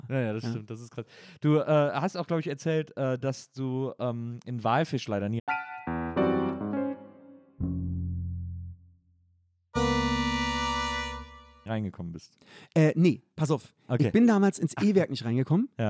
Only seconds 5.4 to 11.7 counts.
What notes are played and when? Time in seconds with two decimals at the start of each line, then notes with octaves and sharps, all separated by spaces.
5.48 F#5 A5 F6 B6 D7 D#7
5.87 E2
6.16 F#2 E3 G3 C4 F#4 D5
6.61 G#2
6.73 C#4 C5
7.60 F1 F2 F3 C#4
9.76 C#2 A#3 B3 B4 D5 A#5